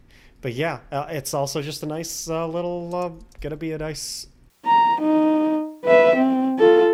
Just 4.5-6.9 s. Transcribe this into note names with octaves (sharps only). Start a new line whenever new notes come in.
A#5
D#4
B4 E5
C4
F4 A4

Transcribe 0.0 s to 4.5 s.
but yeah, uh, it's also just a nice uh, little uh, gonna be a nice